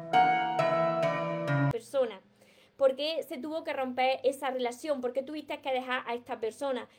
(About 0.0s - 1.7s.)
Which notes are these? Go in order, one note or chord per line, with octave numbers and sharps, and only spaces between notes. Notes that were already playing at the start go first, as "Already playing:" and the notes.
Already playing: E3
A#3 F#5
E3 E5
E3 D5
C#3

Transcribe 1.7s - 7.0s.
persona. ¿Por qué se tuvo que romper esa relación? ¿Por qué tuviste que dejar a esta persona?